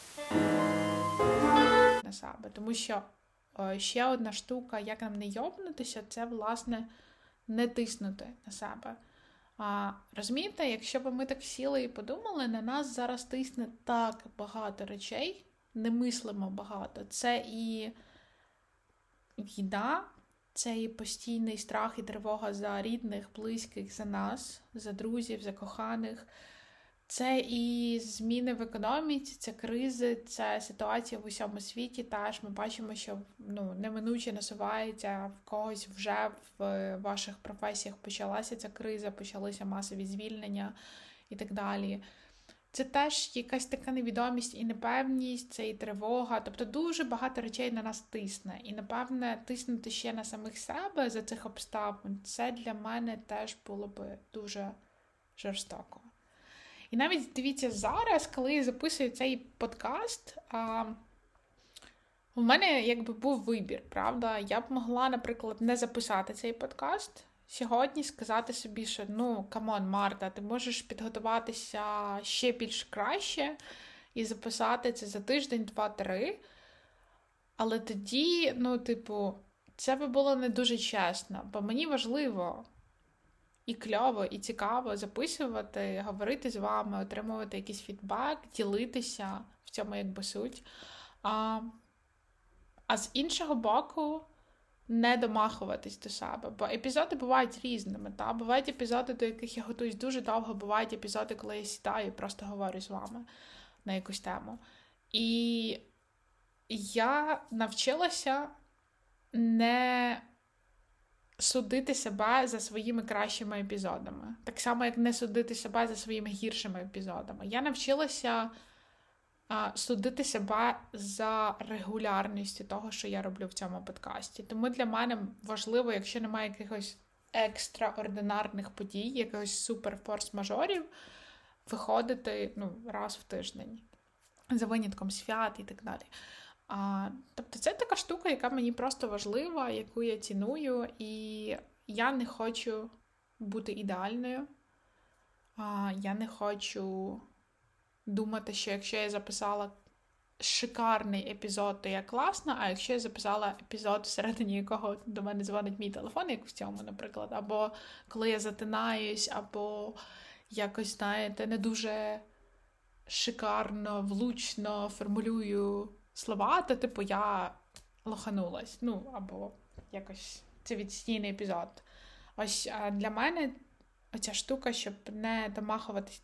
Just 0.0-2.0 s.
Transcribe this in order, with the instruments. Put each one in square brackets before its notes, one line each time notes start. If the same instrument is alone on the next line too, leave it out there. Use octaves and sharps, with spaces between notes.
[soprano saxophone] D4
[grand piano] G#2 E3
[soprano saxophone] C6
[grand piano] D#1 F4 G#4 [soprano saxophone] C4
[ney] D4
[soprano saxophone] A4 [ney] B4